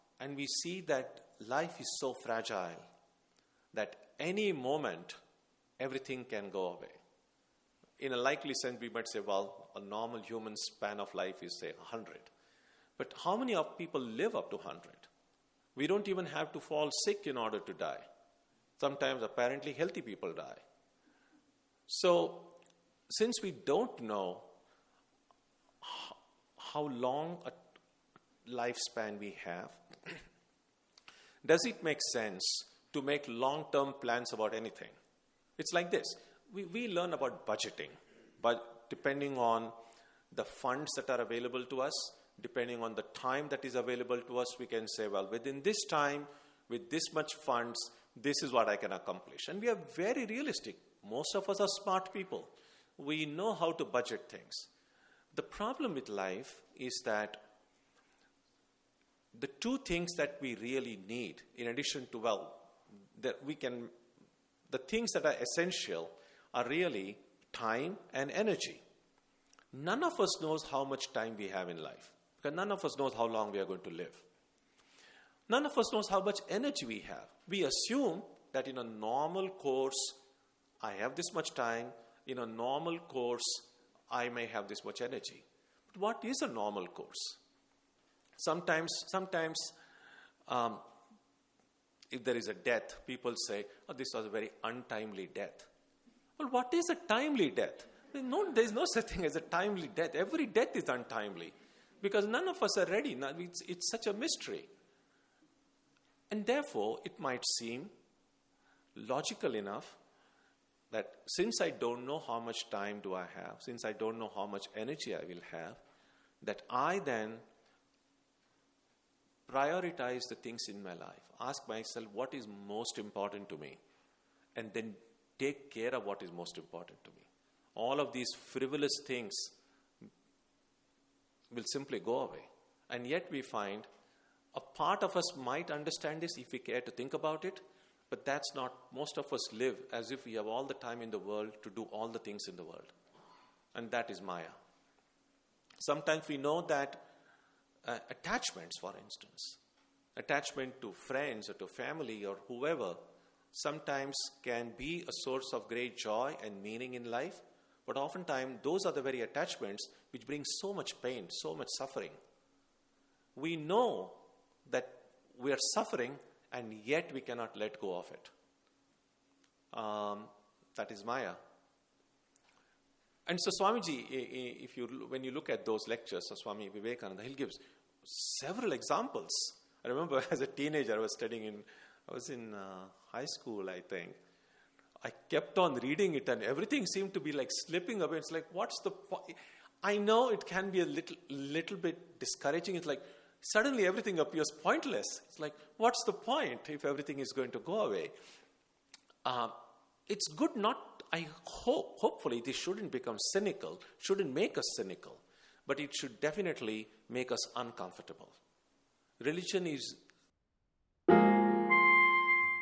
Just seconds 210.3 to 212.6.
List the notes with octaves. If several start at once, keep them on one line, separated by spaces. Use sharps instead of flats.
F3 G#3 A#3
C6